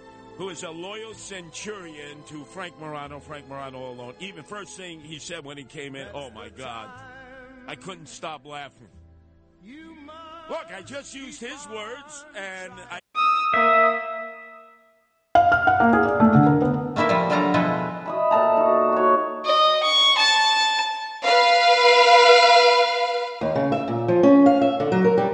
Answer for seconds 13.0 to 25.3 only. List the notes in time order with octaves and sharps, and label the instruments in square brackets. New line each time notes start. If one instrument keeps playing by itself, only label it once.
[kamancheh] D#6 E6
[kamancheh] A#3 D#6 [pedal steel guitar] E5
[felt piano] F5
F6
F#5
A#3
G#4
D5
A3
D3
A#4
B3
[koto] A3 A#3 E4 A#4 E5
F3 G3
D3 F#3 G3 A4 F5 A#5
B2 F3 G#3 E4 A4 B4
[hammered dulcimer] D#5 E5 B5
A#2 A4 A5 A#5
D#4 F#4
F#4 C#5
[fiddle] D#5
C#6
A5
[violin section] B4 F5
[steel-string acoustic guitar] D#2
C#3
E5
A#2
F3
C#4
F5
E5
D3
F#3
A#4
G3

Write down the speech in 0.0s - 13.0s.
who is a loyal centurion to Frank Morano, Frank Morano alone. Even first thing he said when he came in, oh my God, I couldn't stop laughing. Look, I just used his words and I